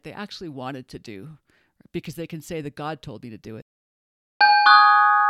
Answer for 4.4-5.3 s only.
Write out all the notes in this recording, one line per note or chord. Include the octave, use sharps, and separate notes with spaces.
G#5 G6
C#6 D#6 F#6 G#6